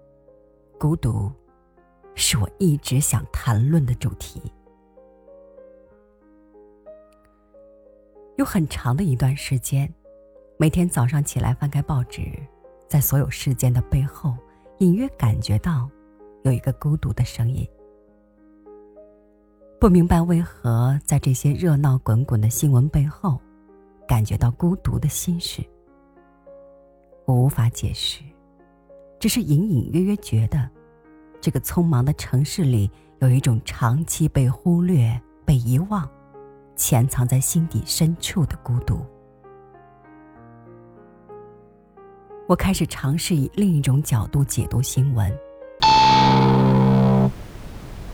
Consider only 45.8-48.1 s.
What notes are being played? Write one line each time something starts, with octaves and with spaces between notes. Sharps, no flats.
C2 A5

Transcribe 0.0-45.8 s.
孤独。是我一直想谈论的主题。有很长的一段时间，每天早上起来翻开报纸，在所有事件的背后，隐约感觉到有一个孤独的声音。不明白为何在这些热闹滚滚的新闻背后，感觉到孤独的心事。我无法解释，只是隐隐约约觉得。这个匆忙的城市里，有一种长期被忽略、被遗忘、潜藏在心底深处的孤独。我开始尝试以另一种角度解读新闻，